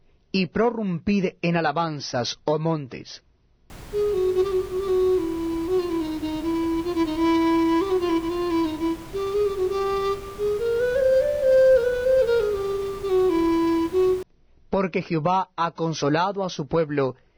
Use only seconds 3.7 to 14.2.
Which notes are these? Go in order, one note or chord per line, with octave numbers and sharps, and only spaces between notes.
G#4
F#4
F#4
G4
F#4
G4
F#4
G4
F#4
E4
F#4
F4
E4
D#4
D#4
E4
F4
E4
D#4
E4
G4
F#4
F4
E4
E4
F4
E4
D#4
E4
G4
G#4
G4
F#4
G4
G#4
A#4
B4
C#5
C5
D5
C5
A#4
B4
C5
A4
A#4
G#4
G4
G4
F#4
E4
F#4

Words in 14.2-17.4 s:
porque Jehová ha consolado a su pueblo,